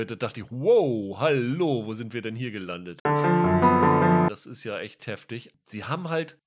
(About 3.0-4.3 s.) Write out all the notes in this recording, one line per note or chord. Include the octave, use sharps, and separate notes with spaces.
D3
F3
F#2
B3
D3
F3